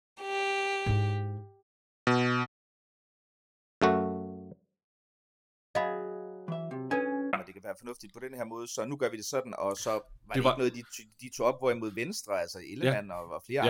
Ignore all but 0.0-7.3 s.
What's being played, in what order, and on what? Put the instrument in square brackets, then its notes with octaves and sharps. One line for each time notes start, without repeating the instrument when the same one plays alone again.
[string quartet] G4
[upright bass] G#2 E4
[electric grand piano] B2
[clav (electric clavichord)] F#2 A3 F#4
[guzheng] F#3 G#4 [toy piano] D#5 F5 B5
[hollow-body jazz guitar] E3 E5
C3
[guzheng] C#4 [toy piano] D4 A4 [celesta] B4 G#6 [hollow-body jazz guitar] G#5